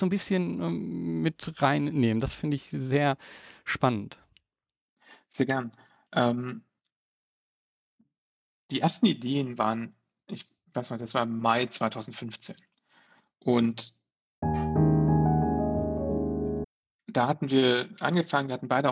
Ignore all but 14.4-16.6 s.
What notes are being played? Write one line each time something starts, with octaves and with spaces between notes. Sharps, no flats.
D#2 G#5
D#3 G#3 C#4 E4
D#2 G#5
F#5
D#3 G#3 C#4 E4 G#5
D#5
D#2 D#5
C#5
D#3 G#3 C#4 E4
G#4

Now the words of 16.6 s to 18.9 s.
da hatten wir angefangen, wir hatten beide